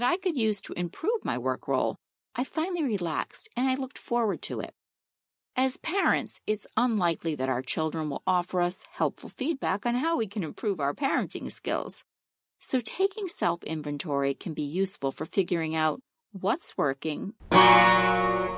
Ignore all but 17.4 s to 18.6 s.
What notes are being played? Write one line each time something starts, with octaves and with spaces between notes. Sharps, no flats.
A#2 F#3 F#4